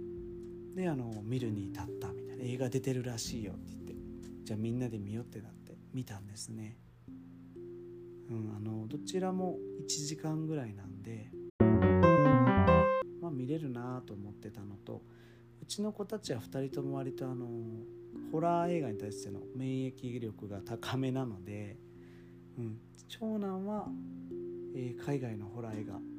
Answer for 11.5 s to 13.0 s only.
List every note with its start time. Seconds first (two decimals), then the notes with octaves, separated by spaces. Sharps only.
11.60 A2 F#3
11.74 F#2
11.82 G2 F#3
11.89 F#2
12.03 E3 C5
12.18 D3
12.25 C4
12.32 B2
12.47 G3
12.57 F#2
12.67 E2 C5